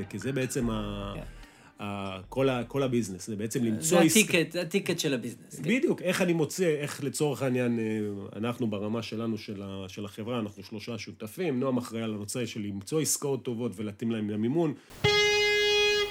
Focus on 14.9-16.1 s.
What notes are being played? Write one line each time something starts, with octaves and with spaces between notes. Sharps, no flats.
G#4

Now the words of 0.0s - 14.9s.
כי זה בעצם ה... כן. כל, ה... כל הביזנס, זה בעצם למצוא... זה ה ticket, זה ה ticket של הביזנס. כן. בדיוק, איך אני מוצא, איך לצורך העניין, אה, אנחנו ברמה שלנו, של, ה, של החברה, אנחנו שלושה שותפים, נועם אחראי על הנושא של למצוא עסקאות טובות ולהתאים להם למימון,